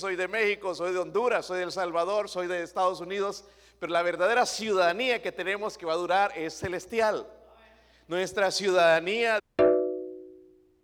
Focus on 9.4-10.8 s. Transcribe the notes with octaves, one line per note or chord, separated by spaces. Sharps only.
D#4 F#4 B4 D5 E5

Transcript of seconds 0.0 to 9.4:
soy de México, soy de Honduras, soy de El Salvador, soy de Estados Unidos, pero la verdadera ciudadanía que tenemos que va a durar es celestial. Nuestra ciudadanía,